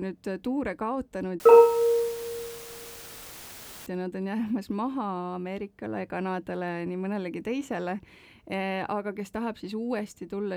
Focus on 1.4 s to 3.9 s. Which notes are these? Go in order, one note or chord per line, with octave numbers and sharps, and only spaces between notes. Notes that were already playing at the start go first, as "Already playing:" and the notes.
A#4 A#5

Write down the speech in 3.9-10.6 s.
ja nad on jäämas maha Ameerikale, Kanadale, nii mõnelegi teisele, aga kes tahab siis uuesti tulla